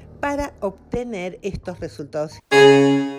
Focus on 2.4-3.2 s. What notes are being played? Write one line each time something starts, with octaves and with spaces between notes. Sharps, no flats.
C#3 G#4 C#5